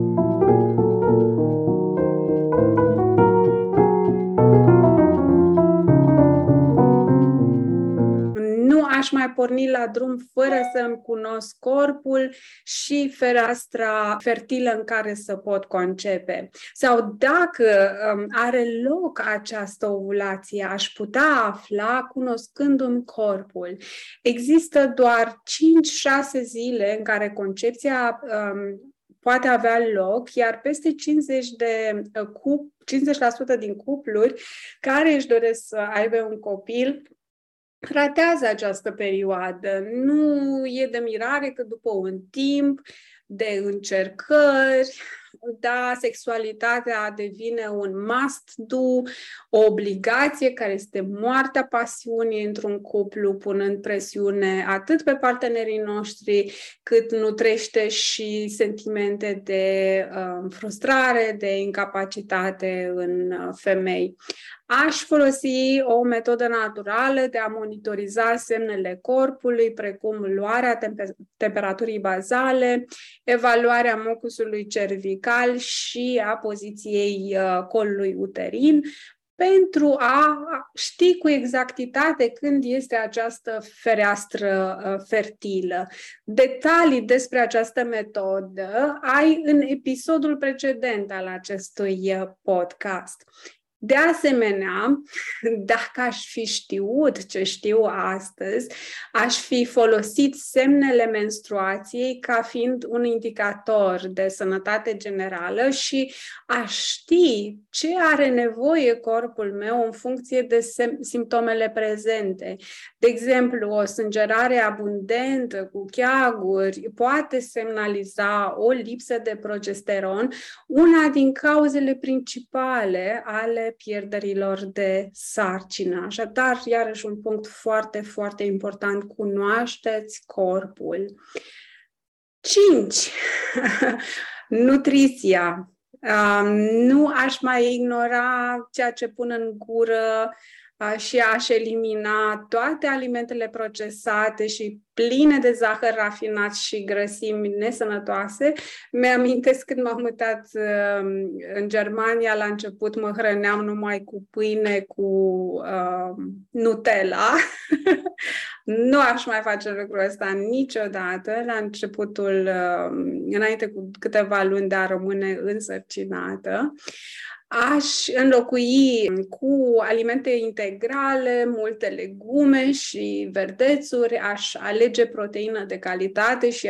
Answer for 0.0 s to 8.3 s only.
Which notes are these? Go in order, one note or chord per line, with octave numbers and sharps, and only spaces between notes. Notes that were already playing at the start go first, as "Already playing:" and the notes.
Already playing: A#2 F3
F#3 E4
G4
A#2 G#4
F#3 A4
A#4
A#2 A4
D#3
F#3
D#3 C5
D#3
B4
A2 C5
B4
A2
F#4
F#3 A#4
F#3
G4
F#3 G#4
F#3
B2 A4
G#4
F#3 F4
E4
F2 D#4
C#4
F3
F4
F3 E4
C#3 D#4
D#4
F2 D4
C#3 D4
A#3
F#3 B3
C#3 C4
A#2
F3
A#2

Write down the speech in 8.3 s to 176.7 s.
Nu aș mai porni la drum fără să îmi cunosc corpul și fereastra fertilă în care să pot concepe. Sau dacă um, are loc această ovulație, aș putea afla cunoscându-mi corpul. Există doar 5-6 zile în care concepția um, poate avea loc, iar peste 50 de uh, cup, 50% din cupluri care își doresc să aibă un copil ratează această perioadă. Nu e de mirare că după un timp de încercări, da, sexualitatea devine un must-do, o obligație care este moartea pasiunii într-un cuplu, punând presiune atât pe partenerii noștri, cât nutrește și sentimente de uh, frustrare, de incapacitate în uh, femei. Aș folosi o metodă naturală de a monitoriza semnele corpului, precum luarea tempe- temperaturii bazale, evaluarea mucusului cervical și a poziției uh, colului uterin, pentru a ști cu exactitate când este această fereastră uh, fertilă. Detalii despre această metodă ai în episodul precedent al acestui uh, podcast. De asemenea, dacă aș fi știut ce știu astăzi, aș fi folosit semnele menstruației ca fiind un indicator de sănătate generală și aș ști ce are nevoie corpul meu în funcție de simptomele prezente. De exemplu, o sângerare abundentă cu cheaguri poate semnaliza o lipsă de progesteron, una din cauzele principale ale pierderilor de sarcină. Așadar, iarăși un punct foarte, foarte important, cunoașteți corpul. 5. Nutriția. nu aș mai ignora ceea ce pun în gură și aș elimina toate alimentele procesate și pline de zahăr rafinat și grăsimi nesănătoase. Mi-amintesc când m-am mutat uh, în Germania, la început mă hrăneam numai cu pâine, cu uh, Nutella. nu aș mai face lucrul ăsta niciodată. La începutul, uh, înainte cu câteva luni de a rămâne însărcinată. Aș înlocui cu alimente integrale, multe legume și verdețuri, aș alege proteină de calitate și